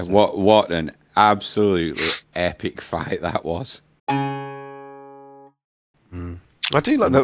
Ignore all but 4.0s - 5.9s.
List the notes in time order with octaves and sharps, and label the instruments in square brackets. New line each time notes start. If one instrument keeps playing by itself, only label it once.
[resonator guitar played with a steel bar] C#3 G#5